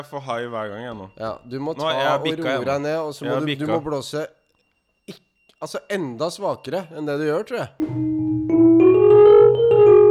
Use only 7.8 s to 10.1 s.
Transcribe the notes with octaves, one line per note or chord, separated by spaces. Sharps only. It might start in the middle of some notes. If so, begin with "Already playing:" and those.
Already playing: D#4
B2
A#2
A#2 E4
A#2 F#4
G#4
B2 G#4
A#4
B2
A#4
A#2 G#4
F#4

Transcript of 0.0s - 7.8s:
Jeg får high hver gang, jeg nå. Ja, du må ta og roe deg ned, og så må du, du må blåse Altså enda svakere enn det du gjør, tror jeg.